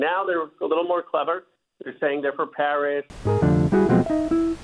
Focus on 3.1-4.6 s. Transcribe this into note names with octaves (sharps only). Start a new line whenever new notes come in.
G#2 G#4 A#4
C2 F2 D3 F3 A3 D4
G3 E4 F#4 G#4
B2 F3 F#3 G#3 A3 C4
D#4 E5
E4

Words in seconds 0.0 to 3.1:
Now they're a little more clever. They're saying they're for Paris.